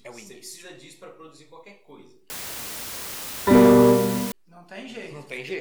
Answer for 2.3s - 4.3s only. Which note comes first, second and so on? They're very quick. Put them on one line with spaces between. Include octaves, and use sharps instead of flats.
G3 B2 A#3